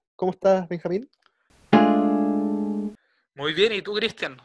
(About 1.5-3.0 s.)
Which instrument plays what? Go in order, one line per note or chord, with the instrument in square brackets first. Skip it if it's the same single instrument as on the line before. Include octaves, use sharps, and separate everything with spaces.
[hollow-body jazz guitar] G#3 A3 D4 F4 G#4